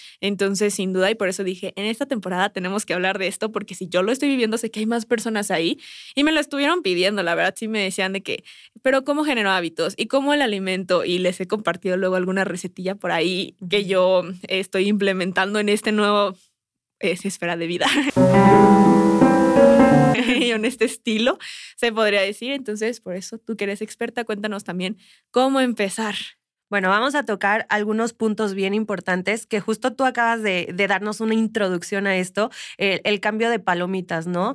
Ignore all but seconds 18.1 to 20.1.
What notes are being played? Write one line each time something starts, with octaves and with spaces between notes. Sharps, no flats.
C3 F#3
G3
G3
E3 G#3
E3
E3 C4
A#3 C#4
C4
D3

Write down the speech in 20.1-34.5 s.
y en este estilo, se podría decir. Entonces, por eso tú que eres experta, cuéntanos también cómo empezar. Bueno, vamos a tocar algunos puntos bien importantes que justo tú acabas de, darnos una introducción a esto, el, cambio de palomitas, ¿no?